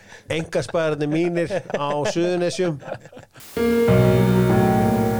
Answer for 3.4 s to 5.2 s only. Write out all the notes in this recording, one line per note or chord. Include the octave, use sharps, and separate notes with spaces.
A#3
B1
F#3
A2
A#3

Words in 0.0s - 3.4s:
enga spæðarnir mínir á Suðunesjum